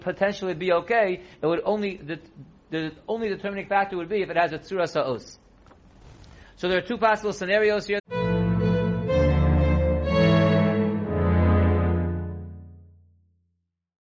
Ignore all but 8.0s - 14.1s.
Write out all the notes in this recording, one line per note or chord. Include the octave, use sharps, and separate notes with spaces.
B1 A2 F3 A3 B4
B4
D#2 D3 F3 C5
C5
G#2 E3 A3 C#5
F2 D3 F3 G#3 B3